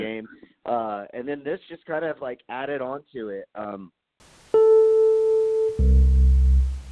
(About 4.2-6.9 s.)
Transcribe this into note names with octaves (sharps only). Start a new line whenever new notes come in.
A4
C2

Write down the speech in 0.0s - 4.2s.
game. Uh and then this just kind of like added onto it. Um